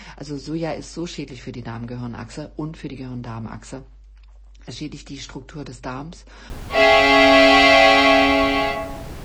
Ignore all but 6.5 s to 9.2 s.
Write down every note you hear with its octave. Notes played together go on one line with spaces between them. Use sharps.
C#4 G#4 E5 F5 G5 C#6